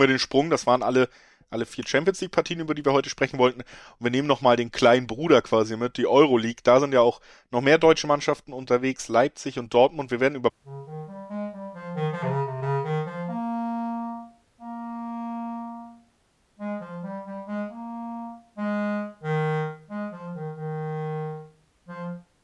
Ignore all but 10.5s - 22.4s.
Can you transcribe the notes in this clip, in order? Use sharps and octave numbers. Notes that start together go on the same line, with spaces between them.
C#3
D#3
G3
G#3
G3
F3
D#3
F3
C3
C#3
C3
C#3
D#3
F3
A#3
A#3
G#3
F3
G3
G3
G#3
A#3
G#3
D#3
G#3
F3
D#3
D#3
F3